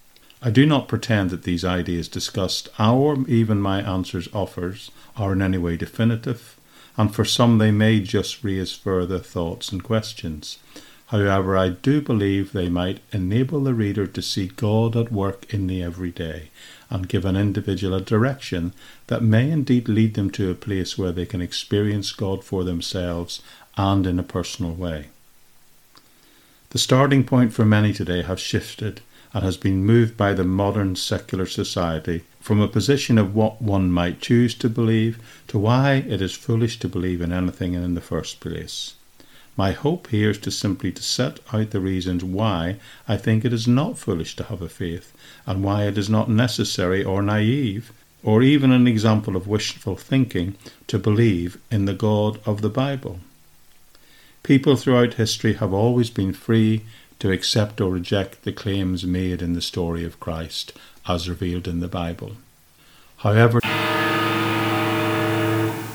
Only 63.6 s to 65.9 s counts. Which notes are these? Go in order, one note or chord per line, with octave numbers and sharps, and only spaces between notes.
A2 D#3